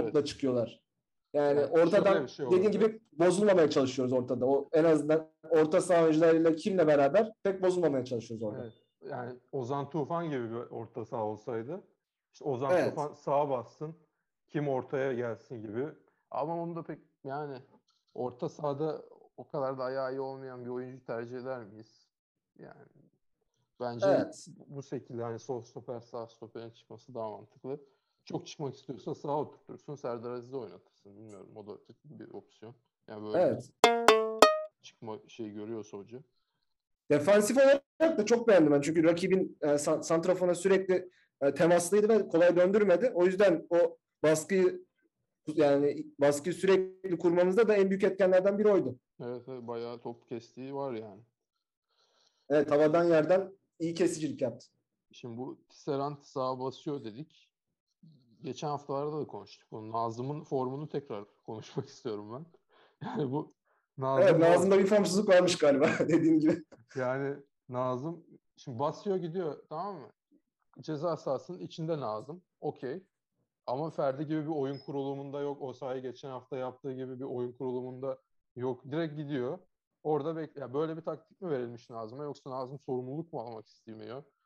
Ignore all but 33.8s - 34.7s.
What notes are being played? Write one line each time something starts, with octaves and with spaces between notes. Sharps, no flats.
A#3
A3
D#5